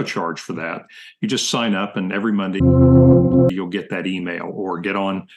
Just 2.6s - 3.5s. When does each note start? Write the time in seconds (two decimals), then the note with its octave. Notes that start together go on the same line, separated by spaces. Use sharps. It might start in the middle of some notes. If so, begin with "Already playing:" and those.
Already playing: E2 C3 F3 C4
3.32 C3 F3 C4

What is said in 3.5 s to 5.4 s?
you'll get that email or get on